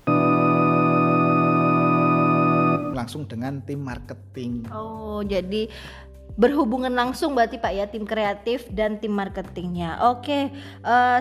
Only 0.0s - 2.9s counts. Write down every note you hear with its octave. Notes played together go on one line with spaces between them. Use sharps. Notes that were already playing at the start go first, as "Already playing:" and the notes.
B2 E3 D4 D#6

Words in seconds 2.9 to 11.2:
langsung dengan tim marketing. Oh, jadi berhubungan langsung berarti Pak ya tim kreatif dan tim marketingnya. Oke, uh,